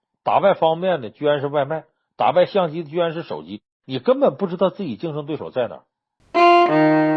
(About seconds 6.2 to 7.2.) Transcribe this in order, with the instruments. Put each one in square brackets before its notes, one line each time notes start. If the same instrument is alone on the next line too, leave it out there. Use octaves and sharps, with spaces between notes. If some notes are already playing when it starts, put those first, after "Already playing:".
[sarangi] F4
D#3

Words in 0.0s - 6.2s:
打败方便面的居然是外卖，打败相机的居然是手机。你根本不知道自己竞争对手在哪。